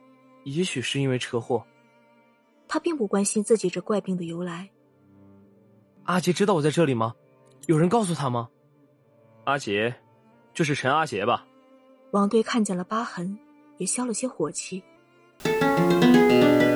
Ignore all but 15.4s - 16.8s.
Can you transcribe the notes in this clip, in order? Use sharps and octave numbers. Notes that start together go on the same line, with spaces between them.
A4
C#4
F3
C5
B3
G#4
B2
D4
B4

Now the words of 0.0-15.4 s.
也许是因为车祸。他并不关心自己这怪病的由来。阿杰知道我在这里吗？有人告诉他吗？阿杰，就是陈阿杰吧？王队看见了疤痕，也消了些火气。